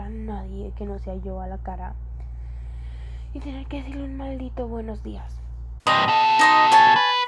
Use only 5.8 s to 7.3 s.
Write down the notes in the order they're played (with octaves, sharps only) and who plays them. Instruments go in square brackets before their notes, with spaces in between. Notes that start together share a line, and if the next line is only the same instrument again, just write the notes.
[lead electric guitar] G2 C3 [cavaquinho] D#5
[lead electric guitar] B2 A4
[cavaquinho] D#4 D#5 C6
C#5 G#5 A5
[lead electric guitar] B4